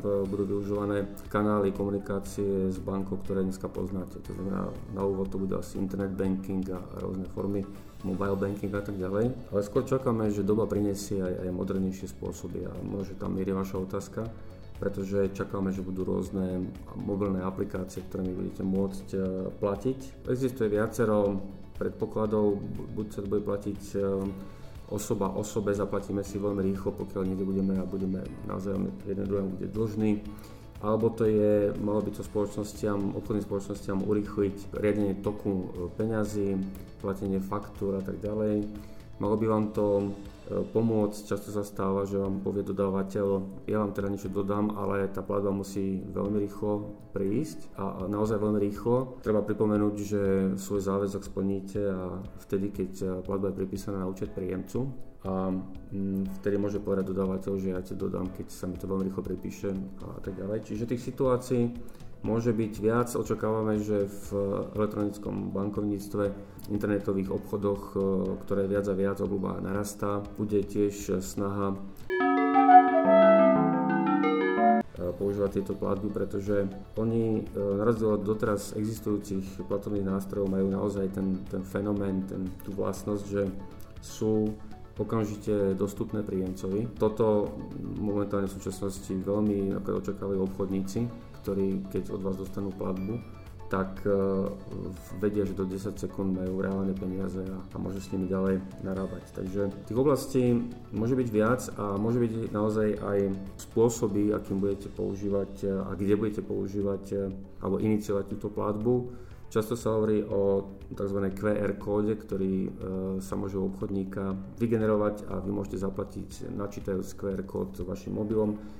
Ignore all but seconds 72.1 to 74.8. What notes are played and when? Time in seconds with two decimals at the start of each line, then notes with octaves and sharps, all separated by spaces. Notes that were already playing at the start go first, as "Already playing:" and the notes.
Already playing: F#4
72.20 C#4
72.37 A4
72.54 C#4 G5
72.67 F#5
72.71 F#4
72.88 C#4
72.93 E5
73.05 G3 E5
73.22 E4
73.39 C4
73.56 E3
73.73 G3
73.89 E4
74.06 D4
74.23 A#4
74.41 F#4
74.57 A3 F5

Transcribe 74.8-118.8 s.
používať tieto platby, pretože oni na rozdiel od doteraz existujúcich platobných nástrojov majú naozaj ten, ten fenomén, ten, tú vlastnosť, že sú okamžite dostupné príjemcovi. Toto momentálne v súčasnosti veľmi očakávajú obchodníci, ktorí keď od vás dostanú platbu, tak e, vedia, že do 10 sekúnd majú reálne peniaze a, a môže s nimi ďalej narábať. Takže tých oblastí môže byť viac a môže byť naozaj aj spôsoby, akým budete používať e, a kde budete používať e, alebo iniciovať túto platbu. Často sa hovorí o tzv. QR kóde, ktorý sa môže u obchodníka vygenerovať a vy môžete zaplatiť načítajúc QR kód vašim mobilom.